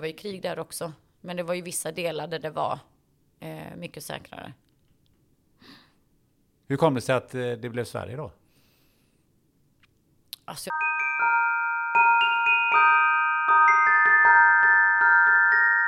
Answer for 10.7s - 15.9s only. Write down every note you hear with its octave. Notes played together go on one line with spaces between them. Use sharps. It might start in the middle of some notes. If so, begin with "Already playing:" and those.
Already playing: A#5 D#6 G6
D#7
D7
A#5 F6
A#5 F6 D#7
F7
D#7
A#5 D#6 G6 D7
A#5 D#6 G6
C7
A6
A6
A#5 F6 G6
A6
A#5 F6 G6
A6
A#6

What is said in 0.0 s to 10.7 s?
var ju krig där också. Men det var ju vissa delar där det var eh, mycket säkrare. Hur kom det sig att eh, det blev Sverige då? Alltså